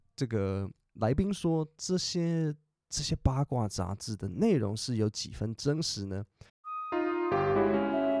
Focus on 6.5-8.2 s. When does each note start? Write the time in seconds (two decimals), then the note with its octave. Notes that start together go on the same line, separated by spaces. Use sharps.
6.65 D#6
6.92 D#4 F4
7.31 G1 G4 F5
7.55 G#3 E4 F#4 C#5
7.74 C#4
7.92 E5